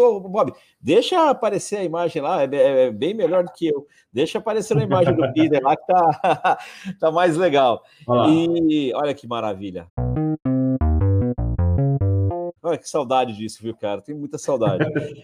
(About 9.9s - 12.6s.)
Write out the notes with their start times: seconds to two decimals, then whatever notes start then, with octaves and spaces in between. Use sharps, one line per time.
9.97 B1
10.16 D#3
10.45 C3
10.81 D#2
11.01 G2
11.21 B2
11.38 A#1
11.58 F2
11.78 C#3
12.01 G2
12.30 F3